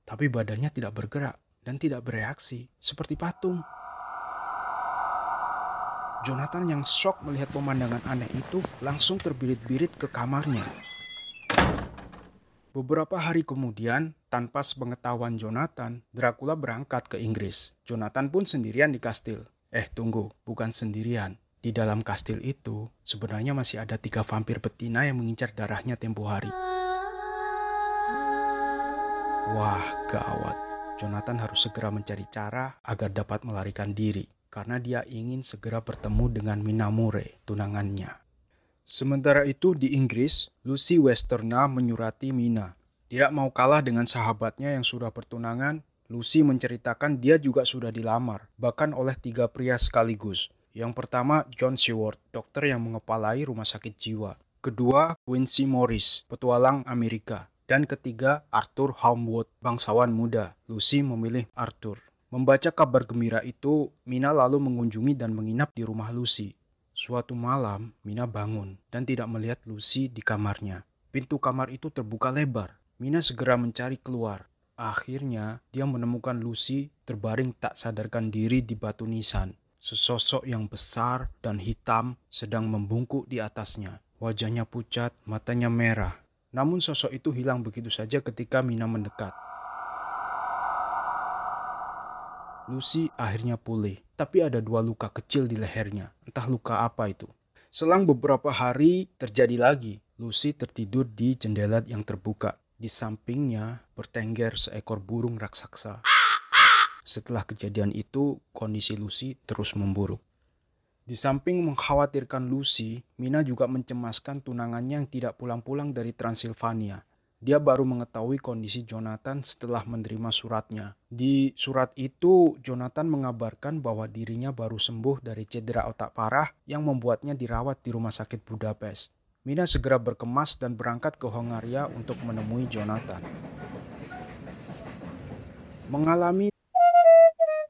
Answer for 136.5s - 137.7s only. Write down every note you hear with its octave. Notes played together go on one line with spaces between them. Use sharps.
F#5
F5
F5
E5
E5
D#5